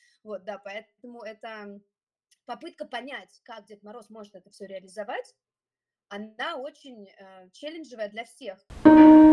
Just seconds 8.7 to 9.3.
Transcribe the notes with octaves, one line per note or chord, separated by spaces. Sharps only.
D#4